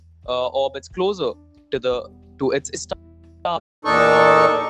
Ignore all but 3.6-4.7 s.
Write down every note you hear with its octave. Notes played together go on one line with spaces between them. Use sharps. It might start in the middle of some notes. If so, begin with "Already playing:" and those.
E2 A#2 D4 D#4 A4 C#6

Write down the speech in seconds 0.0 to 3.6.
uh, orbits closer to the to its star